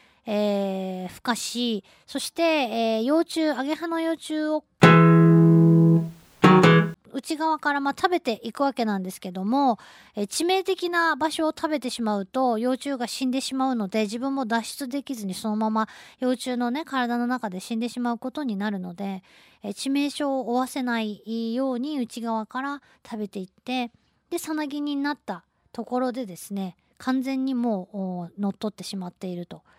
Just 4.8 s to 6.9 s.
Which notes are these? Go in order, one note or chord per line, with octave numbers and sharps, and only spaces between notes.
E3 G#3
D#3 F#3
E3 G#3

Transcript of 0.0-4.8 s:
えー孵化し、そして、えー幼虫、アゲハの幼虫を